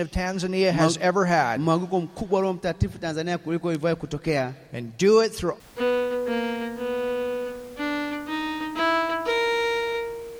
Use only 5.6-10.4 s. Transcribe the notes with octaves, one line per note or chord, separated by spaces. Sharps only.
B3
A#3
B3
D4
D#4
E4
A#4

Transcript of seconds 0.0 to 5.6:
of Tanzania has Mag- ever had. mwagiko mkubwa wa Mtakatifu Tanzania kuliko ilivyowahi kutokea. And do it through